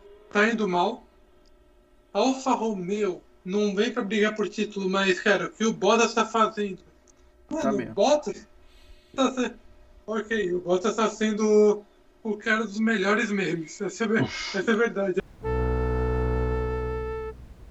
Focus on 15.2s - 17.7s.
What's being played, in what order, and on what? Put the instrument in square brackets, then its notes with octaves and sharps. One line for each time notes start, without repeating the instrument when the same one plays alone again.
[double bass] B1 [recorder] A4